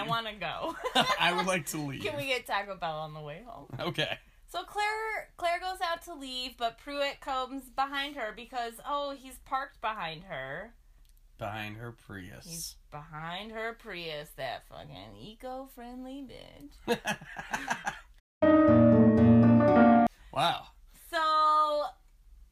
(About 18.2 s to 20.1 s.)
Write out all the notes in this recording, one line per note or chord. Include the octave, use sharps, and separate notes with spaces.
D4 D#4
A#2
A3
A#2
C4 D4
D4
F#4
A#3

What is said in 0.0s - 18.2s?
I want to go. I would like to leave. Can we get Taco Bell on the way home? Okay. So Claire Claire goes out to leave, but Pruitt comes behind her because oh, he's parked behind her. Behind her Prius. He's behind her Prius, that fucking eco-friendly bitch.